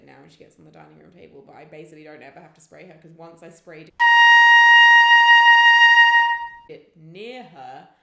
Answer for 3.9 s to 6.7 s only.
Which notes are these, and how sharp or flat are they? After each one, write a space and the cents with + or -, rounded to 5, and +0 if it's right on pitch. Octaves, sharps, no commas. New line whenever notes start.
A#5 +15